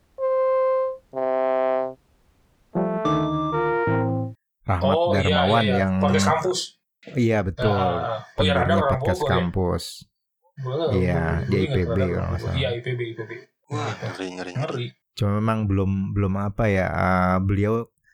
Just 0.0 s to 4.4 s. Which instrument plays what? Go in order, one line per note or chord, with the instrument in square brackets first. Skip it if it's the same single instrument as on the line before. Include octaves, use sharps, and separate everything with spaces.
[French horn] C5
C3
[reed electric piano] F3 G3 [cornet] A3
[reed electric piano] D2 D3 D#3 [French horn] D#4 [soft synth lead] D6
[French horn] F4 [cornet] A#4
[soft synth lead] A2 [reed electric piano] E3 [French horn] C4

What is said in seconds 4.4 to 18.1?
Rahmat Oh iya, iya, Darmawan iya. yang podcast kampus. iya betul, Ah, oh iya, Radar podcast Bogor ya. kampus. Iya, di IPB kalau nggak Bogor. salah. Iya, IPB, IPB. Wah Iya. ngeri ngeri ngeri. Cuma memang belum belum apa ya, eh, beliau